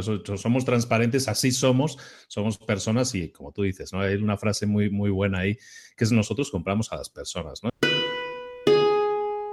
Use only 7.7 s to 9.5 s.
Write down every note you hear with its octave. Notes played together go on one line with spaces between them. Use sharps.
B4
G#4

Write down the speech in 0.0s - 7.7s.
somos transparentes, así somos, somos personas y como tú dices, ¿no? Hay una frase muy, muy buena ahí, que es nosotros compramos a las personas, ¿no?